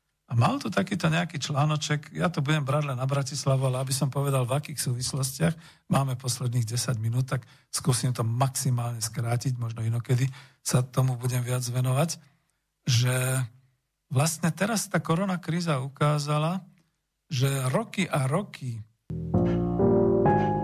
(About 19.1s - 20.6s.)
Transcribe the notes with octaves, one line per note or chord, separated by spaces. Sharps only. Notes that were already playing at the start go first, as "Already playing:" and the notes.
Already playing: E1
A#1
A#2 G3
G#1 G#5